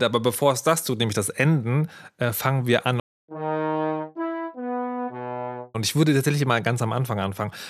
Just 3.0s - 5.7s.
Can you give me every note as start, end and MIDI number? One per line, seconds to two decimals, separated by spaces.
3.31 4.02 51
4.17 4.46 64
4.56 5.08 59
5.10 5.59 47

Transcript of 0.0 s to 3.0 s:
Aber bevor es das tut, nämlich das Enden, äh, fangen wir an.